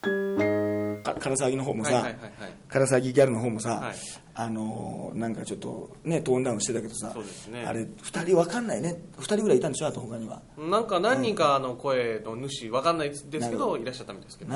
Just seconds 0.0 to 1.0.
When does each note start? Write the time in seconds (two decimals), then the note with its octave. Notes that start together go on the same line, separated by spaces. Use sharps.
0.04 G3 G#6
0.36 G#2 G#3 D#5 C7